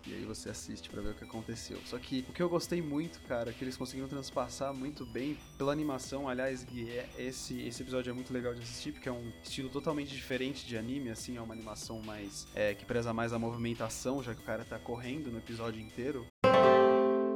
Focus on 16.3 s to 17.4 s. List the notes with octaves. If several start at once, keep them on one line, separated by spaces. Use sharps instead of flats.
C4
A3
G4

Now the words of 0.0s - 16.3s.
E aí você assiste pra ver o que aconteceu. Só que o que eu gostei muito, cara, é que eles conseguiram transpassar muito bem pela animação. Aliás, é- esse, esse episódio é muito legal de assistir, porque é um estilo totalmente diferente de anime, assim, é uma animação mais. É, que preza mais a movimentação, já que o cara tá correndo no episódio inteiro.